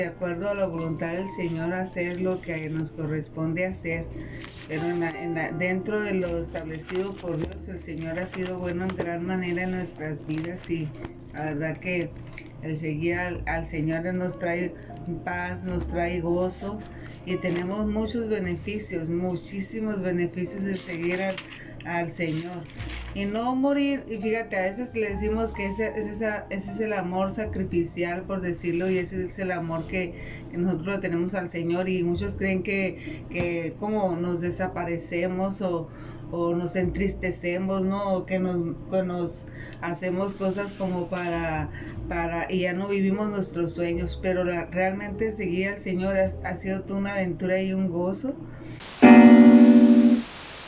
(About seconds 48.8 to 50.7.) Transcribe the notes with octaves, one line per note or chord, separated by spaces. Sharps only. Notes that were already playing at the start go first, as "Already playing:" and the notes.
A#3 B3 D4 F#4 G#4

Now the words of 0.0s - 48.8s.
De acuerdo a la voluntad del Señor, hacer lo que nos corresponde hacer. Pero en dentro de lo establecido por Dios, el Señor ha sido bueno en gran manera en nuestras vidas y la verdad que el seguir al, Señor nos trae paz, nos trae gozo y tenemos muchos beneficios, muchísimos beneficios de seguir al, Señor. Y no morir, y fíjate, a veces le decimos que ese, ese, ese, es el amor sacrificial, por decirlo, y ese es el amor que, que nosotros tenemos al Señor, y muchos creen que, que como nos desaparecemos o, o nos entristecemos, ¿no? Que nos, nos hacemos cosas como para, para, y ya no vivimos nuestros sueños, pero realmente seguir al Señor ha, sido toda una aventura y un gozo,